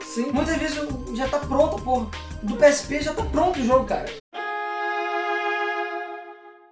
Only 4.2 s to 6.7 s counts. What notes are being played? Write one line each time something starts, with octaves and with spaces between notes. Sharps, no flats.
F4 G#4